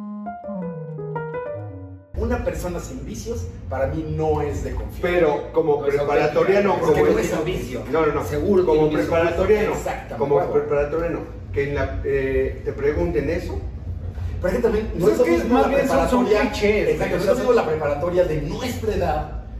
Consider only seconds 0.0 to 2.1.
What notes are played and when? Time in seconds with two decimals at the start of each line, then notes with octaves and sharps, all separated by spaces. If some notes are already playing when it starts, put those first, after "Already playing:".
Already playing: G#3
0.26 F5
0.44 G#3 D5
0.55 F#3
0.62 F3 B4
0.74 D#3
0.86 D#3
0.98 D#3 G#4
1.16 A#4
1.34 B4
1.46 D5
1.52 G#2
1.70 F#2